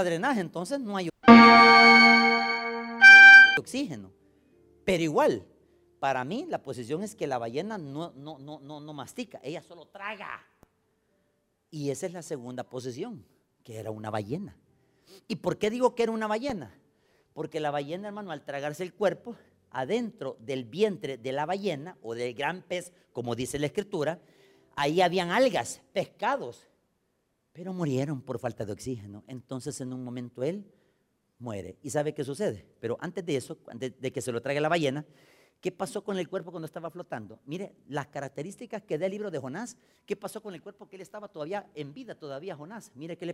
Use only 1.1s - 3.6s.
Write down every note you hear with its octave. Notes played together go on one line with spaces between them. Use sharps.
A#3 G5 C#7
G5 G6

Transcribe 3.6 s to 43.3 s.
oxígeno. Pero igual, para mí la posición es que la ballena no, no, no, no, no mastica, ella solo traga. Y esa es la segunda posición, que era una ballena. ¿Y por qué digo que era una ballena? Porque la ballena, hermano, al tragarse el cuerpo, adentro del vientre de la ballena o del gran pez, como dice la escritura, ahí habían algas, pescados, pero murieron por falta de oxígeno. Entonces en un momento él muere. ¿Y sabe qué sucede? Pero antes de eso, antes de que se lo traiga la ballena, ¿qué pasó con el cuerpo cuando estaba flotando? Mire, las características que da el libro de Jonás, ¿qué pasó con el cuerpo que él estaba todavía en vida, todavía Jonás? Mire qué le